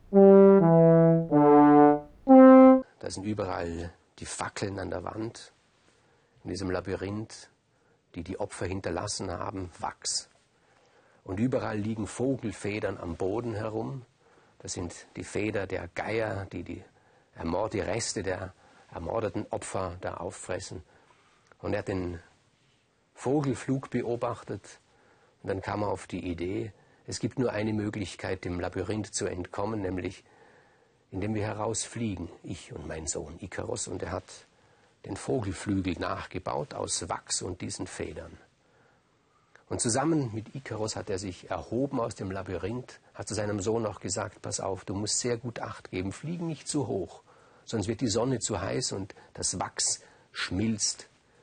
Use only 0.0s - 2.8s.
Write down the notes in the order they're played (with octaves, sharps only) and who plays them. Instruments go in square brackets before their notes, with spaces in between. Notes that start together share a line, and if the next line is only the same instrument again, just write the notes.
[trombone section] G3
E3
D3
C4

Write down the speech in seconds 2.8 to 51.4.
da sind überall die Fackeln an der Wand in diesem Labyrinth, die die Opfer hinterlassen haben, Wachs. Und überall liegen Vogelfedern am Boden herum. Das sind die Feder der Geier, die die, die Reste der ermordeten Opfer da auffressen. Und er hat den Vogelflug beobachtet und dann kam er auf die Idee, es gibt nur eine Möglichkeit, dem Labyrinth zu entkommen, nämlich indem wir herausfliegen, ich und mein Sohn Ikarus. Und er hat den Vogelflügel nachgebaut aus Wachs und diesen Federn. Und zusammen mit Ikarus hat er sich erhoben aus dem Labyrinth, hat zu seinem Sohn auch gesagt, pass auf, du musst sehr gut Acht geben, flieg nicht zu hoch, sonst wird die Sonne zu heiß und das Wachs schmilzt.